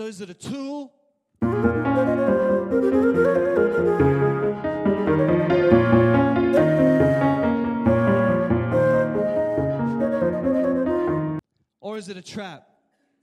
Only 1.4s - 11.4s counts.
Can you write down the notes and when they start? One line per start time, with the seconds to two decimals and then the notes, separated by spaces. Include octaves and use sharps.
1.42 A#2 F4
1.53 G#4
1.63 A#2 A#4
1.75 D#4
1.85 C#4
1.95 C5
2.06 F4 D#5
2.17 C#5
2.27 G3 C5
2.49 G3
2.71 C4 A#4
2.82 G4
2.92 C4 G#4
3.03 A#4
3.14 F3 A#4
3.25 C#5
3.35 F4 C5
3.46 C#5
3.56 G#3 A#4
3.71 A#4
3.78 F3
3.85 G#4
4.00 C#3
4.21 G#3
4.43 G#3
4.64 D#4
4.85 G3 G4
4.96 G#4
5.07 D#3 A#4
5.18 C#5
5.28 F3 D#5
5.39 D#5
5.50 F4 C#5
5.62 C5
5.71 A#2 C#5
5.92 A#2
6.14 C#4
6.36 F4
6.53 C#5
6.57 D#3 D#5
6.79 C4
7.00 C#3
7.21 C#4
7.43 A#3
7.64 A#3
7.86 A#2 C#5
8.07 G3
8.29 F3
8.50 A#2
8.72 D#3 C5
8.93 D#4
9.15 G#3 D#5
9.36 D#4
9.57 C#3
9.79 A#3
10.00 D#4 C#5
10.11 C#5
10.21 F3 C5
10.32 D#5
10.43 C4 C#5
10.53 D#5
10.64 C4 C#5
10.75 C5
10.86 D#4 F4
11.07 D#3